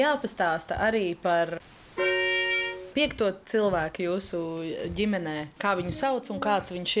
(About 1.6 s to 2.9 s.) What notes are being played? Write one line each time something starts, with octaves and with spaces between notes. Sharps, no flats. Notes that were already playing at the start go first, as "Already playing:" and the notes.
F#4 A#4 C#5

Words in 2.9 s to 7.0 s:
piekto cilvēku jūsu ģimenē, kā viņu sauc un kāds viņš